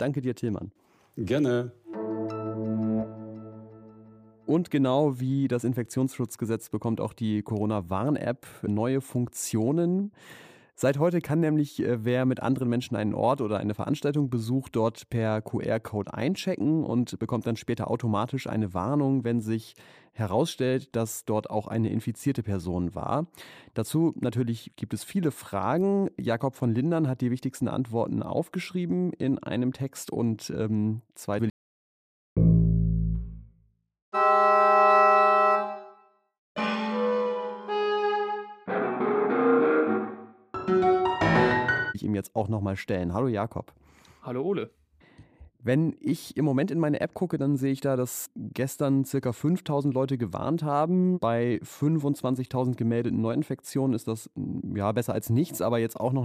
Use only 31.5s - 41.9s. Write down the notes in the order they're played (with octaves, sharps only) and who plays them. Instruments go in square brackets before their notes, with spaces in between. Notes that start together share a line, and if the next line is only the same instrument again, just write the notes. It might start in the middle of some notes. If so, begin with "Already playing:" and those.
[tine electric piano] A1
[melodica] G#3 G4 E6
[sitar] G3 G#3 D5
[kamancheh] B4
G#4
[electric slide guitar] F#2 G#4 B4 C5 E5 G5
B3 F#4
G#3 B3 F#4 G#4 A4
C4 F4 A#4 B4
D#4 G4 A#4 B4
A2 F#4
[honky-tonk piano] E6
F#3
F#4
A#5
A1
B2
A#6
F#6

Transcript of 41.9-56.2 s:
ich ihm jetzt auch nochmal stellen. Hallo Jakob. Hallo Ole. Wenn ich im Moment in meine App gucke, dann sehe ich da, dass gestern circa 5000 Leute gewarnt haben. Bei 25.000 gemeldeten Neuinfektionen ist das mm, ja besser als nichts, aber jetzt auch noch